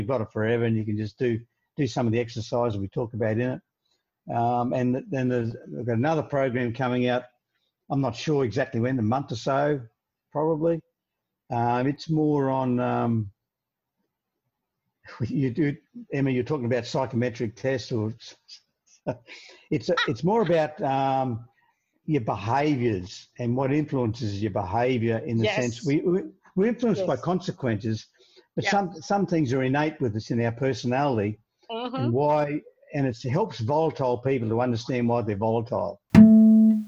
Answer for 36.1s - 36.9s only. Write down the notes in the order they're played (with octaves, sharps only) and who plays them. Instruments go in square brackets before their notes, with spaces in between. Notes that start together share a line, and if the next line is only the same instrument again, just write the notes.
[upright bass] A3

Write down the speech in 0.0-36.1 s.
you've got it forever, and you can just do do some of the exercises we talk about in it. Um, and then there's we've got another program coming out. I'm not sure exactly when, a month or so, probably. Um, it's more on um, you do, Emma. You're talking about psychometric tests, or it's it's more about um, your behaviours and what influences your behaviour in the yes. sense we we're influenced yes. by consequences, but some some things are innate with us in our personality, mm-hmm. and why, and it helps volatile people to understand why they're volatile.